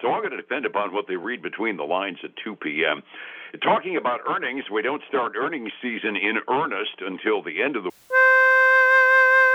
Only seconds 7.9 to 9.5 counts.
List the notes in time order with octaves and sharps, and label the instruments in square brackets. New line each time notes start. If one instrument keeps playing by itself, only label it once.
[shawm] C5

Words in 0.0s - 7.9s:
So I'm going to depend upon what they read between the lines at 2 p.m. Talking about earnings, we don't start earnings season in earnest until the end of the